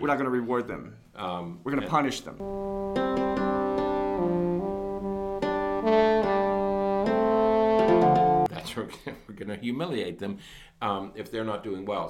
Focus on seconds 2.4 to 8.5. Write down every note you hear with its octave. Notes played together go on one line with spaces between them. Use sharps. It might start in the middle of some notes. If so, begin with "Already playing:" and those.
Already playing: G3
C4
C4
G3 D4
D4
F3
G3
G3
G3 D4
A3
G3 D4
A3 C4
G3
F3
D3
D3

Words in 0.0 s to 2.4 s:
We're not going to reward them. Um, we're going to punish them.